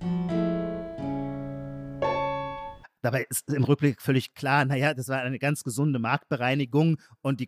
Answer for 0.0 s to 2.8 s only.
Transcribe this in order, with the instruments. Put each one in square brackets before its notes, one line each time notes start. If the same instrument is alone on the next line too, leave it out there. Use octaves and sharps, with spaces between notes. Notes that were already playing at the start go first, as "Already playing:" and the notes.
[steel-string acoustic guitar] F3 G3 F#4
[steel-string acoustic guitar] F3 G#3 A3 [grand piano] E4
[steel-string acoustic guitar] C#3 G3 C#4
[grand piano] C#5 A5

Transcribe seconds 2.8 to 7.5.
Dabei ist im Rückblick völlig klar, naja, das war eine ganz gesunde Marktbereinigung und die